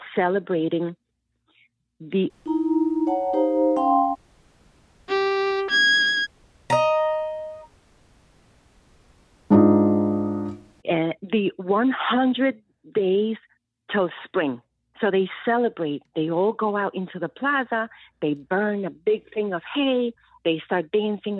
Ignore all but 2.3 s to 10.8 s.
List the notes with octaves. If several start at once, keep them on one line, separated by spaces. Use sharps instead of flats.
D#4 E4 A#5
C#5 F#5 A5 A#5
D#4 G4 C5 F5 A#5
C#4 F5 G5 A5 C6
G4
G#6
D#5 A#5
G#2 D4 D#4 F4